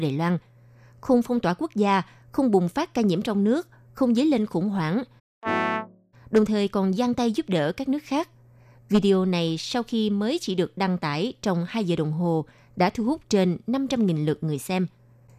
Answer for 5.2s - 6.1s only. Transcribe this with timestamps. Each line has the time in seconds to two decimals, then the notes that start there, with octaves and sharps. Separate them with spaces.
5.45 A1 A2 F#3 A3 B3 F#4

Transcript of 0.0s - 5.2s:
Đài Loan. Không phong tỏa quốc gia, không bùng phát ca nhiễm trong nước, không dấy lên khủng hoảng,